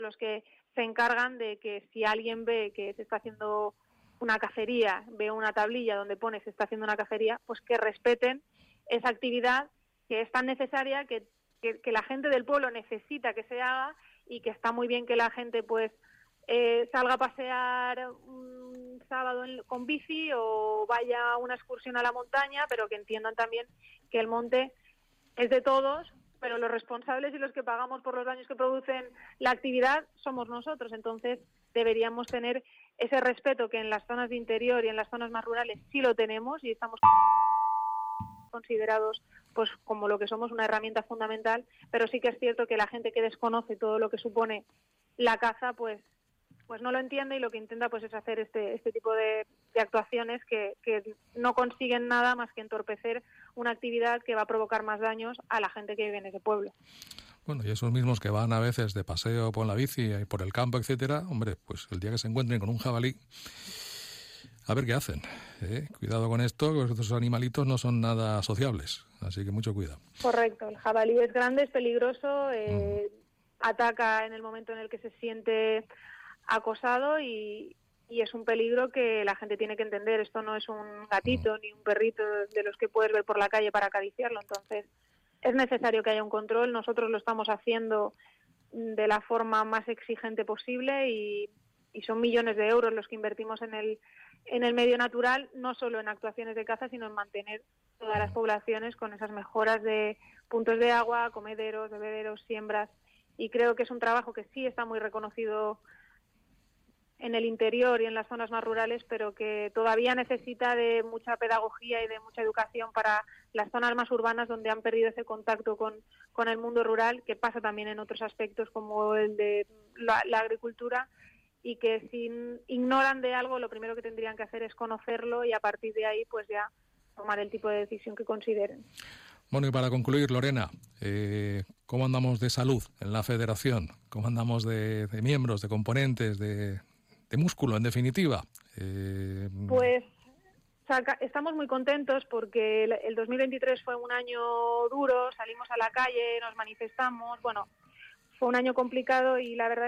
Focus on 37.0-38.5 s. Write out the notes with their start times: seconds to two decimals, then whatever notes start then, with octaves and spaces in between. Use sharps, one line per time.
37.03 A5 B5 D6